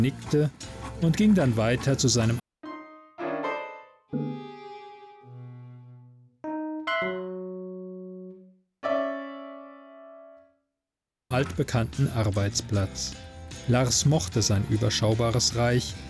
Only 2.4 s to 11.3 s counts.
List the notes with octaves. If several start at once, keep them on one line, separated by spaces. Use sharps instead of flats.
D#4 D#5 C6
D#3 C#4 D4 E4 F4
A4 B4 C5 D5 D#5
D3 A3 B3 G4 G#4
B2
D#4
E5 C6 F#6
F#3
C#4 D5 E5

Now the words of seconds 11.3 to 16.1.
altbekannten Arbeitsplatz. Lars mochte sein überschaubares Reich,